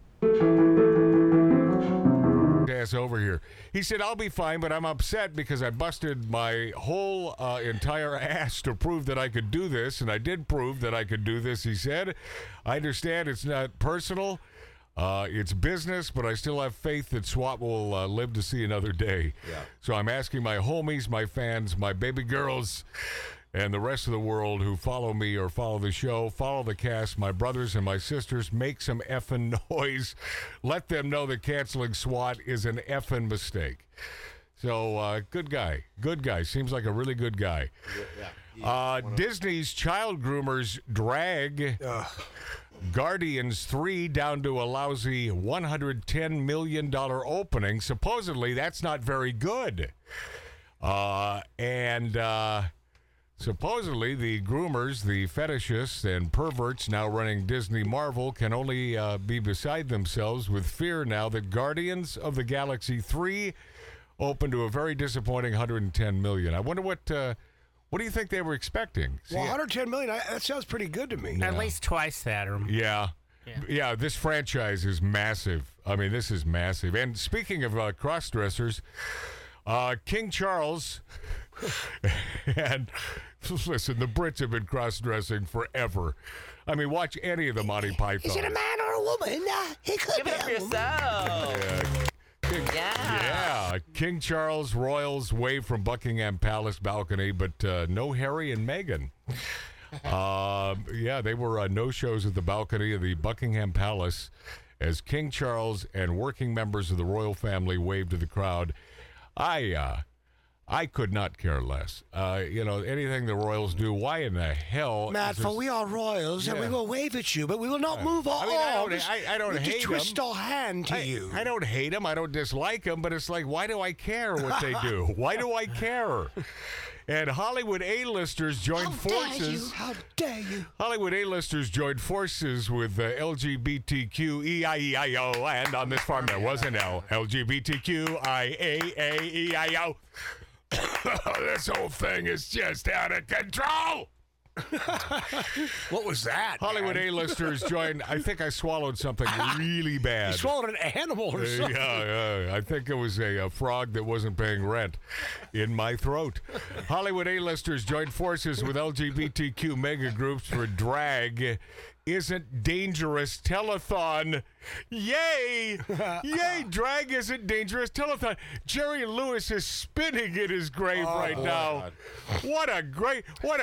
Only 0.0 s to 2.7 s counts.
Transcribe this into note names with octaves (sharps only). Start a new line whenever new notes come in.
A3
E3
E3
A3
E3
E3
E3
C4
F#3
F#3
C3
E2
D#3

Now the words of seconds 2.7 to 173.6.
ass over here. He said I'll be fine, but I'm upset because I busted my whole uh, entire ass to prove that I could do this, and I did prove that I could do this. He said, "I understand it's not personal." Uh, it's business, but I still have faith that SWAT will uh, live to see another day. Yeah. So I'm asking my homies, my fans, my baby girls, and the rest of the world who follow me or follow the show, follow the cast, my brothers and my sisters, make some effing noise. Let them know that canceling SWAT is an effing mistake. So, uh, good guy. Good guy. Seems like a really good guy. Yeah. He- Uh, Disney's child groomers drag Guardians 3 down to a lousy $110 million opening. Supposedly, that's not very good. Uh, and uh, supposedly, the groomers, the fetishists, and perverts now running Disney Marvel can only uh, be beside themselves with fear now that Guardians of the Galaxy 3 opened to a very disappointing 110 million. I wonder what. Uh, what do you think they were expecting? See, Well, 110 million. I, that sounds pretty good to me. At least twice that. Or, Yeah. Yeah. yeah. this franchise is massive. I mean, this is massive. And speaking of uh, cross dressers, uh, King Charles, and listen, the Brits have been cross dressing forever. I mean, watch any of the Monty Python. Is it a man or a woman? Uh, he could Give be it up a yourself. Yeah. King- Yeah. Yeah, King Charles royals wave from Buckingham Palace balcony, but uh, no Harry and Meghan. Um yeah, they were uh, no shows at the balcony of the Buckingham Palace as King Charles and working members of the royal family waved to the crowd. I uh, I could not care less. Uh, you know, anything the royals do, why in the hell? Matt, for we are royals, and we will wave at you, but we will not move our I mean, I don't-. I- I don't hate just twist our hand to I, you. I don't hate them. I don't dislike them, but it's like, why do I care what they do? why do I care? And Hollywood A-listers joined How dare you? forces. How dare you? Hollywood A-listers joined forces with uh, LGBTQ EIEIO, and on this farm there was an L. LGBTQ IAAEIO. this whole thing is just out of control. What was that? Hollywood? A-listers joined. I think I swallowed something really bad. You swallowed an animal or Uh, something. yeah, yeah, I think it was a, a frog that wasn't paying rent in my throat. Hollywood A-listers joined forces with LGBTQ mega groups for drag isn't dangerous telethon. Yay! Yay! Drag isn't dangerous telethon. Jerry Lewis is spinning in his grave oh, right now. What a great what